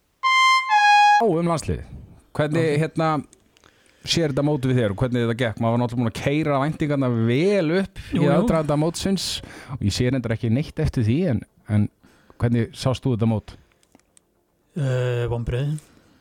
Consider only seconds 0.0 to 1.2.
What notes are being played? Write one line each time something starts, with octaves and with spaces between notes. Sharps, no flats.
C6
G#5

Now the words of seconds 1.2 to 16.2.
um landslið. Hvernig, hérna, sér þetta mótu við þér og hvernig þetta gekk? Maður var náttúrulega búin að keira væntingarna vel upp Jú, í aðdraðanda mótsins og ég sé reyndar ekki neitt eftir því en, en hvernig sást þú þetta mót? Uh, Vombriði.